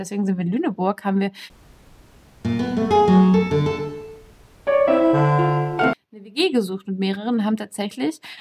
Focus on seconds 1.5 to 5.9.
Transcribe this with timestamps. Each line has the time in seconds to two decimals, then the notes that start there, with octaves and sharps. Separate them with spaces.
2.45 A#2
2.59 B3
2.77 A3
2.91 G#4
3.08 F#3
3.34 A4
3.51 D3
3.66 A4
4.67 C#5 D5
4.88 C4 E4 E5
5.13 D3
5.39 F4
5.79 E3 A3 C4 F5 F#5 F6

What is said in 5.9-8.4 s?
eine WG gesucht mit mehreren und haben tatsächlich